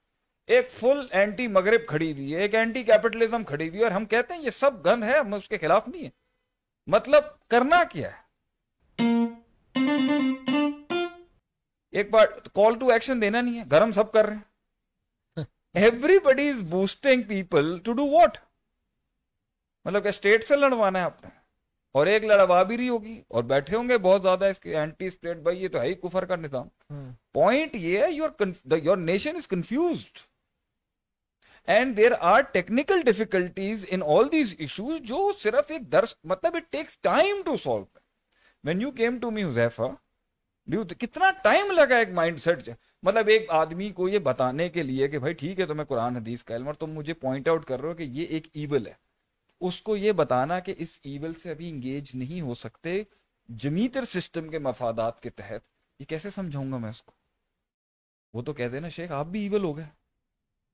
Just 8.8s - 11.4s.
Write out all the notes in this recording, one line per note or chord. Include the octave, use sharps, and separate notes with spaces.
A#3
C4
D4
C4
D4
C4
C4
D4
F4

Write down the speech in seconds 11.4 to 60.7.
ایک بار کال ٹو ایکشن دینا نہیں ہے گرم سب کر رہے ہیں۔ Everybody is boosting people to do what مطلب کہ اسٹیٹ سے لڑوانا ہے آپ نے۔ اور ایک لڑوا بھی رہی ہوگی اور بیٹھے ہوں گے بہت زیادہ اس کے اینٹی اسٹیٹ بھائی یہ تو ہے ہی کفر کا نظام۔ پوائنٹ یہ ہے your your nation is confused and there are technical difficulties in all these issues جو صرف ایک درس مطلب it takes time to solve when you came to me Huzaifa کتنا ٹائم لگا ایک مائنڈ سیٹ مطلب ایک آدمی کو یہ بتانے کے لیے کہ بھائی ٹھیک ہے تو میں قرآن، حدیث کا علم اور تم مجھے پوائنٹ آؤٹ کر رہے ہو کہ یہ ایک ایول ہے۔ اس کو یہ بتانا کہ اس ایول سے ابھی انگیج نہیں ہو سکتے جمیتر سسٹم کے مفادات کے تحت۔ یہ کیسے سمجھاؤں گا میں اس کو؟ وہ تو کہہ دینا شیخ، آپ بھی ایول ہو گئے۔